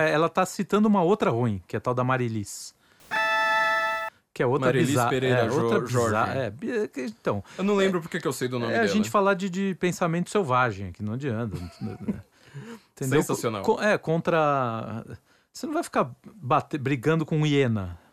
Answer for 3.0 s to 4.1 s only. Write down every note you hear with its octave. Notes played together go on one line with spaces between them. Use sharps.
E5 A5